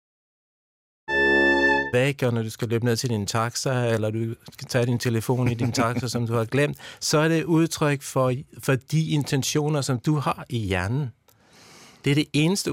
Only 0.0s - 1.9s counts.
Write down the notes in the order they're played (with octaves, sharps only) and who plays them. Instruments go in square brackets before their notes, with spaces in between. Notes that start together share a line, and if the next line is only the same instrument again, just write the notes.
[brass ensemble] C#2 [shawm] A5